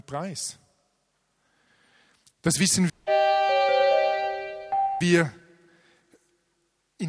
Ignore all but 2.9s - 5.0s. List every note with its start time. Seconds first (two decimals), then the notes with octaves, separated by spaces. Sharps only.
3.08 G4 D#5
3.49 C#5
3.69 C5
3.80 C#5
3.91 D#5
4.72 G5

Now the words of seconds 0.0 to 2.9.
Preis. Das wissen